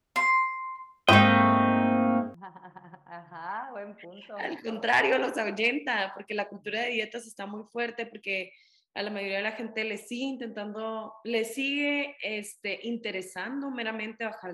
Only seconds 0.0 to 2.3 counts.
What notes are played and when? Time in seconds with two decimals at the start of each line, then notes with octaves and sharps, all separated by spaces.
0.16 C6
1.09 G#2 A3 A#3 C4 D#4 D#5 G5